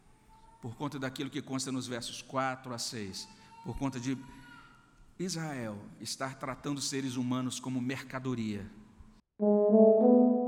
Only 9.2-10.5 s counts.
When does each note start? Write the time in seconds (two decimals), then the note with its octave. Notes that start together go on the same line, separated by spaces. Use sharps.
9.41 G#3
9.71 A3
10.01 B3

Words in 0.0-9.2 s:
Por conta daquilo que consta nos versos 4 a 6, por conta de Israel estar tratando seres humanos como mercadoria,